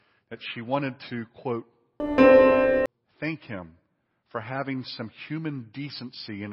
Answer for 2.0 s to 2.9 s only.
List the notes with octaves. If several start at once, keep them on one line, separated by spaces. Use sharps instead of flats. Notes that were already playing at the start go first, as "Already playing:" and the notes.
Already playing: D4
C4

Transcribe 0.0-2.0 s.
that she wanted to, quote,